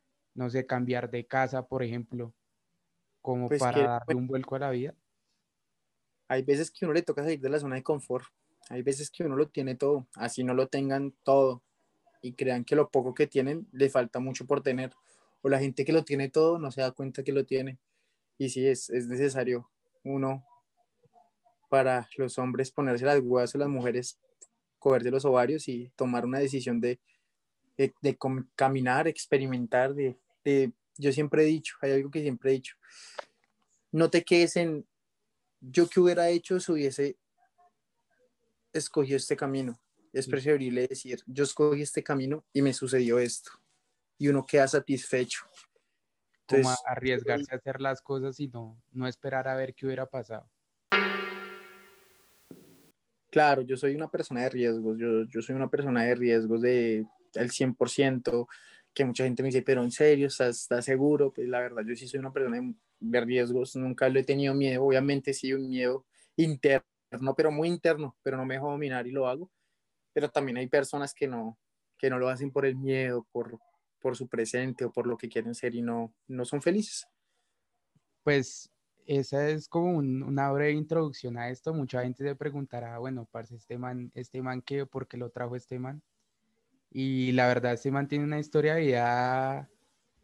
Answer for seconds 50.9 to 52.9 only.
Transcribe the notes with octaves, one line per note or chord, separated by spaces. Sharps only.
G3 F#4 G#4 A#4 C5